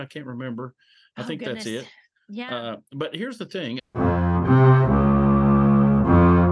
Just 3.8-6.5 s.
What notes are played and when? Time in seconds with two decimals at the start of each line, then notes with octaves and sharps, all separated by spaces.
3.95 F2
4.46 C3
4.89 C#2
6.03 F2